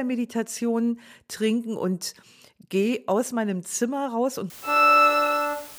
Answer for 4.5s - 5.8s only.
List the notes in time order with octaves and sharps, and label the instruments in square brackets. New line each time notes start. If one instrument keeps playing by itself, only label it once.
[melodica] D4 [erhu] E6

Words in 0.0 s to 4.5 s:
Meditation trinken und gehe aus meinem Zimmer raus und